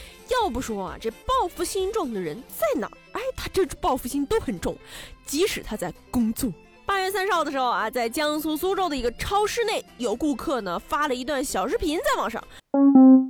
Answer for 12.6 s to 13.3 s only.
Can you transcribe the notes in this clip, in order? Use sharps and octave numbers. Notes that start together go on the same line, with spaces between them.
C#4
C4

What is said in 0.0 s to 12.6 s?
要不说啊，这报复心重的人在哪儿？他这报复心都很重，即使他在工作。八月三十号的时候啊，在江苏苏州的一个超市内，有顾客呢发了一段小视频在网上。